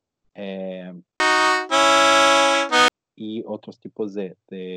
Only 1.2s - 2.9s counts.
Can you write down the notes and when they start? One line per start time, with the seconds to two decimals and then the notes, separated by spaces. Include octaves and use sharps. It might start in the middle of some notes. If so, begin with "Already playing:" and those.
Already playing: D#4 F#4
1.72 C#4 E4
2.72 B3 D#4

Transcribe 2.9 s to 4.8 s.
y otros tipos de,